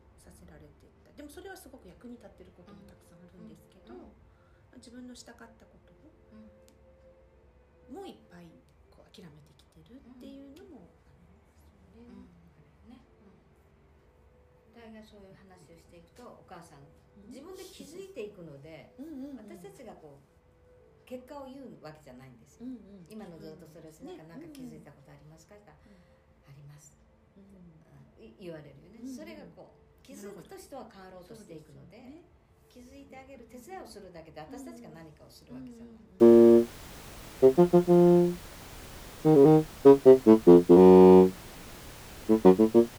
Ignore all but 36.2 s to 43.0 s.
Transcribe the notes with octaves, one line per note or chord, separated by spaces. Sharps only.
A#2
C3
F3
F3
F3
D#3
C#3
D#3
C#3
C3
A2
F2
F2
F#2
A2
F#2
A2
A#2